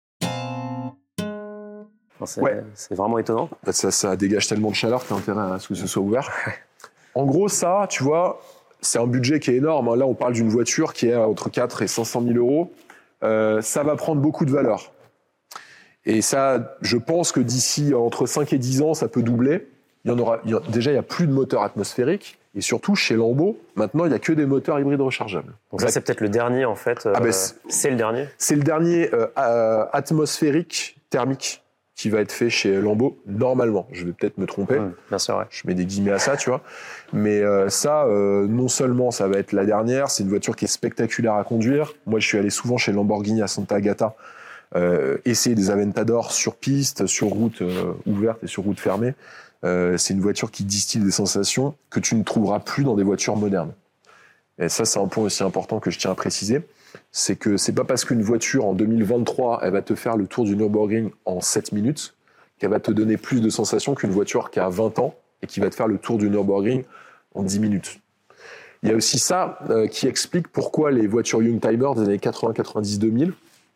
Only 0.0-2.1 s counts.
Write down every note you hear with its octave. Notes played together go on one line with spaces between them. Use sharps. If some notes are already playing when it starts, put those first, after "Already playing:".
B2 C4 F5 G#5 A5
G#3